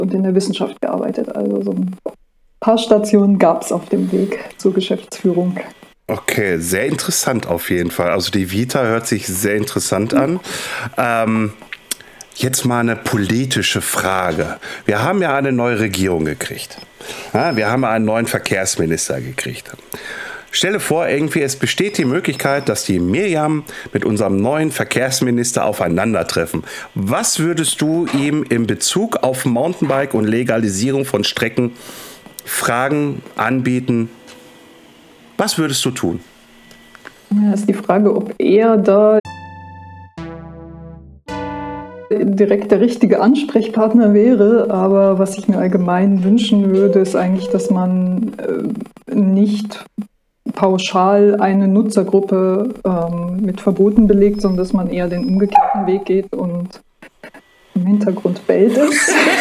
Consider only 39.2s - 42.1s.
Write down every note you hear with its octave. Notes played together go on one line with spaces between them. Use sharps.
F#2 E3 C4 A5
D2 C#3 E3 G3
C2 F#2 C3 D4 D#4 B4